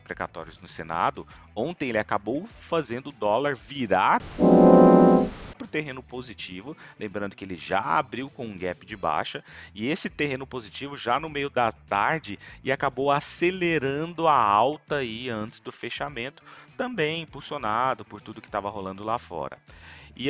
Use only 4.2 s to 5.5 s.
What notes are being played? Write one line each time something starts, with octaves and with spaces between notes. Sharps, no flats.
F3 F#3 G#3 B3 C4 D4